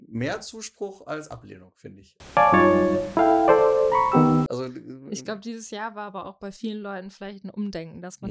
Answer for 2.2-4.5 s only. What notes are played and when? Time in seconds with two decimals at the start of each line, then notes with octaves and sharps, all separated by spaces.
2.37 C#5 D5 F5 G#5 A5 D6
2.52 F#2 G3 D#4 F4 C#5 A6
3.17 E4 A4 F5 G5
3.48 A4 C5 D5
3.92 A#5 B5 C#6
4.12 D#3 B3 G4 E6